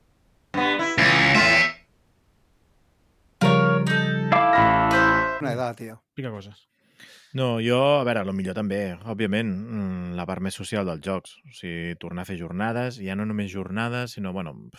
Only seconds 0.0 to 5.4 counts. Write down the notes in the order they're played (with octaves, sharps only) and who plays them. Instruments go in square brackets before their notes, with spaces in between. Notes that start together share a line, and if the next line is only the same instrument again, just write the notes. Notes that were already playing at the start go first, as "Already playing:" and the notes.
[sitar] G2 B3
E4
[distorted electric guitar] C#2 [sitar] E3
[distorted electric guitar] E2 E5 [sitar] A2 F4
[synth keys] C#3 F3 G3 [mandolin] F4 A#4 C#5
[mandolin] D#4 A4
[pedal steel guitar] E4 F5 D6
[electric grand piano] A1 B5 A#6 [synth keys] F6
[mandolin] B4 C5 E5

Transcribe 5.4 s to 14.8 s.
una edad, tío. Explica coses. No, jo, a veure, el millor també, òbviament, mm, la part més social dels jocs. O sigui, tornar a fer jornades, ja no només jornades, sinó, bueno,